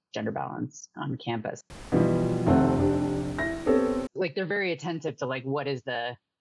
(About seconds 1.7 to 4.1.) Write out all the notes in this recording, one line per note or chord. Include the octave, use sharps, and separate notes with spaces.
B2 E3 F3 G3
F1 D#2 A3 C4 F#5
F1 D4 G4
E4 A#6
B3 C4 G4 A4 C5 C#5